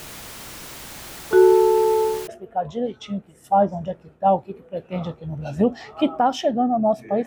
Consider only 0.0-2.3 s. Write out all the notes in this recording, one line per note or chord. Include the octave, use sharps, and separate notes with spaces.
F#4 A4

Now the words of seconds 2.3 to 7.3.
explicar direitinho o que faz, onde é que está, o que, que pretende aqui no Brasil, que está chegando ao nosso país